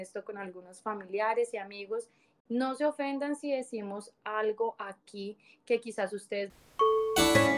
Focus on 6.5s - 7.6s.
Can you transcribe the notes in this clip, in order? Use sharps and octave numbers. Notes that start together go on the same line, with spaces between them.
A4 C#6
D4 E4 F#5
C#4 B6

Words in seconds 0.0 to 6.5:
esto con algunos familiares y amigos. No se ofendan si decimos algo aquí que quizás ustedes